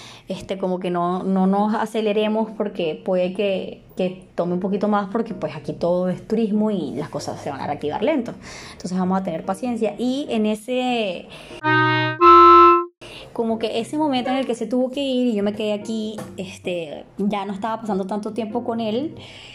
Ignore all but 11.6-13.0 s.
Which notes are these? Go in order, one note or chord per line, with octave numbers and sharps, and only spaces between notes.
B2 D#4
F4 E6